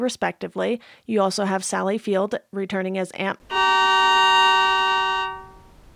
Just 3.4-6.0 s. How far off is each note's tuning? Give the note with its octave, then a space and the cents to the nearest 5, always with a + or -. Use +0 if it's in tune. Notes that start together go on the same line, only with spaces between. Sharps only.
G4 -40 A#5 +0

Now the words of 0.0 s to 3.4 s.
respectively. You also have Sally Field returning as Aunt